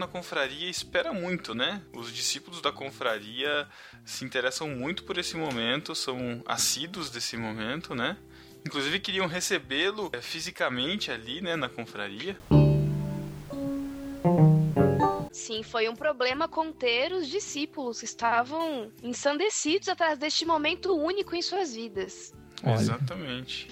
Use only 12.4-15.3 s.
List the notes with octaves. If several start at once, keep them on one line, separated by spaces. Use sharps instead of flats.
D2 G3 D4 E4
C#4 C#5
F3 F#3
D#3
G2 C#3 F#3 G#5
D4 G4 B4 A5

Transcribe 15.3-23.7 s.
Sim, foi um problema conter os discípulos estavam ensandecidos atrás deste momento único em suas vidas. Exatamente.